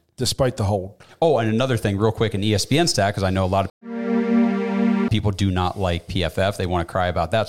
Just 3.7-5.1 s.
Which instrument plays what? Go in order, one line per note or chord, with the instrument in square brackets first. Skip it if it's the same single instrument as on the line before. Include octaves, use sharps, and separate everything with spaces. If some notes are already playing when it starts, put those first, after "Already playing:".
[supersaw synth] G3 A#3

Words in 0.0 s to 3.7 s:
despite the hold. Oh, and another thing, real quick, an ESPN stat because I know a lot of